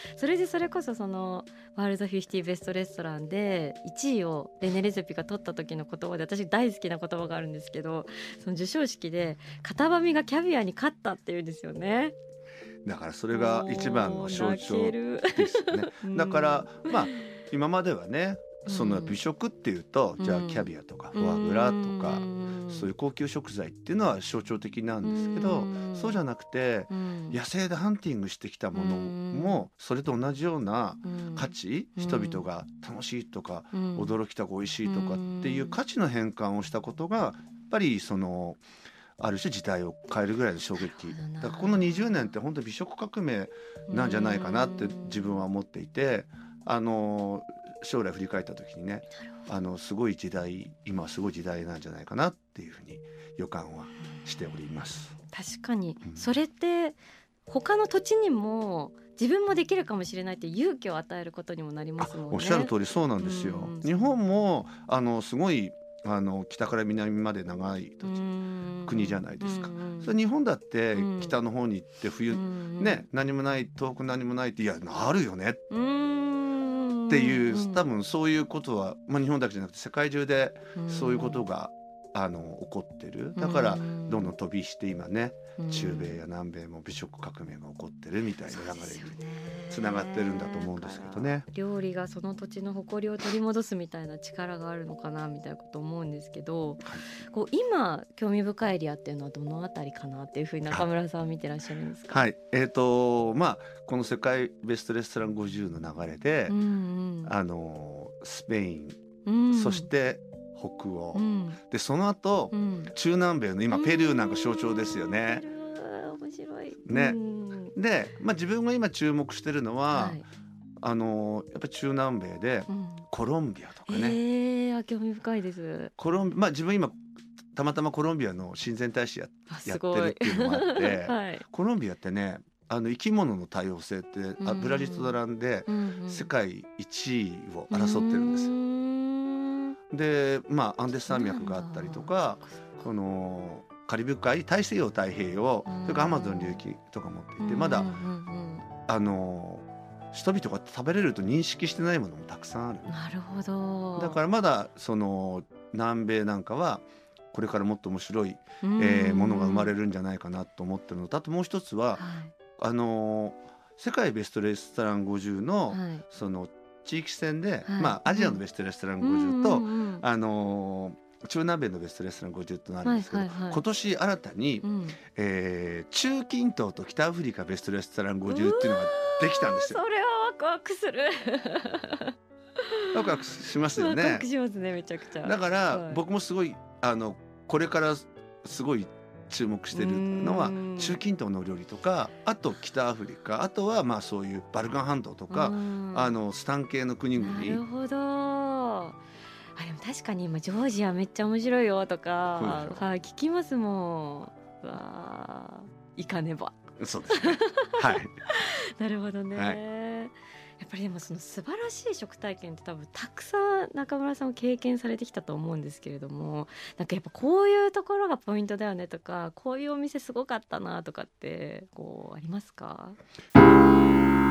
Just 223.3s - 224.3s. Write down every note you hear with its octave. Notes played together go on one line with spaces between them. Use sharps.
C#2 C#3 G#3 E4 G4